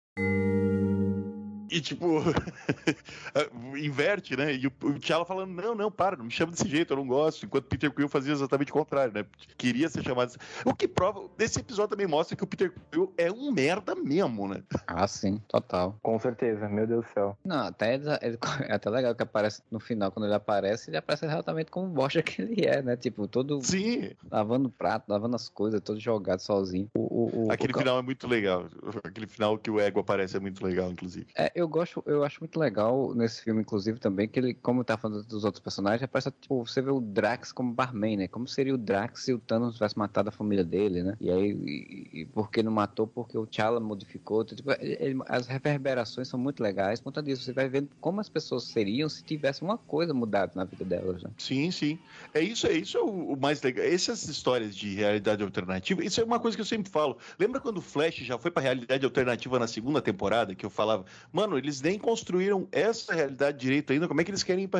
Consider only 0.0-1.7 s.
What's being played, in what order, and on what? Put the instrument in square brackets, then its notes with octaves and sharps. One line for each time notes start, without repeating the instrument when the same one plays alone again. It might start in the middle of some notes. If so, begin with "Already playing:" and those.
[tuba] G2 [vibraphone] G#3 [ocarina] A#4